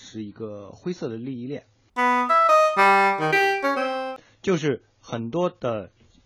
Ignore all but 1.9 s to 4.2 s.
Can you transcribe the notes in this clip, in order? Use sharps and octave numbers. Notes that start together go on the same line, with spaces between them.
B3
E5
D#5
G3
D#3
G4
C#4
C4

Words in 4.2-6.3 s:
就是很多的